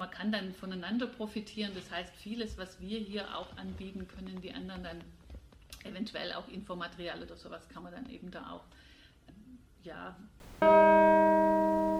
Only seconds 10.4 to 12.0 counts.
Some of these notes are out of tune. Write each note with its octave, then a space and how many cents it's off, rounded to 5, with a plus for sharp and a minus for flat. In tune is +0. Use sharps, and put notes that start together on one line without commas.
G3 +40 D#4 +35